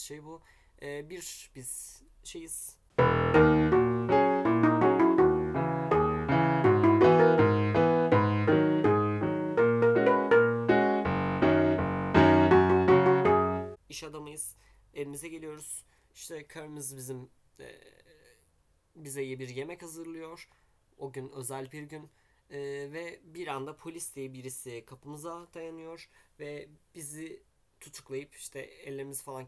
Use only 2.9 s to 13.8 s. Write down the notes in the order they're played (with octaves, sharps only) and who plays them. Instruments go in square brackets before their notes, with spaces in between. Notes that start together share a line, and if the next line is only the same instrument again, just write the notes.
[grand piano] E1 [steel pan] B4
[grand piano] D#2 D#3 [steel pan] A#4
[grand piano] A#2 [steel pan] F#4
[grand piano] F#3 C#4 G#4
[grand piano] A#2 [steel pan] E4
[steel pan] D#4
[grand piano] F#3 C#4 G#4 [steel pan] F#4
[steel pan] E4
[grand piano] D#2 [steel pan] F#4
[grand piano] C#3 E3
[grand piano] D#2 [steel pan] G#4
[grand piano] C#3 E3
[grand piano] G#2 [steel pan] F#4
[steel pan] E4
[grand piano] E3 B3 [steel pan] F#4
[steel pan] A#4
[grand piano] G#2 [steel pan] A#4
[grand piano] E3 B3
[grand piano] G#2 [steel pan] B4
[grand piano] D#3 F#3 [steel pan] A#4
[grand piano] G#2 [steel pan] G#4
[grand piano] D#3 F#3
[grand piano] A#2 [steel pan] A#4
[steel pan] A#4
[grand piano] G#3 C#4 F#4
[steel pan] B4
[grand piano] A#2 [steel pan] A#4
[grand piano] G#3 C#4 F#4
F#1
F#2 D#3 F#3
F#1
F#2 D#3 F#3
[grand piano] F#2 [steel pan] F#4
[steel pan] F#4
[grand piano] C#3 F#3 [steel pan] F#4
[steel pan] F#4
[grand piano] F#2 [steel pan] G#4